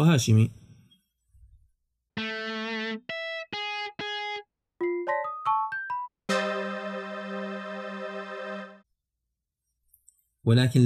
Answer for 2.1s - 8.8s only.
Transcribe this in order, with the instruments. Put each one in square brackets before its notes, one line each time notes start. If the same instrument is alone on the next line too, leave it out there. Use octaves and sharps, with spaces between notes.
[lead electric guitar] A3
E5
G#4
G#4
[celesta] F4 C7
C#5 D5 A5 C6 A#6 B6
D#6
A5 C#6 E6
G6
B5
[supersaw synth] G3 C5 D#5 E6 G6 A6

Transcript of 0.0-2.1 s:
هاشمي.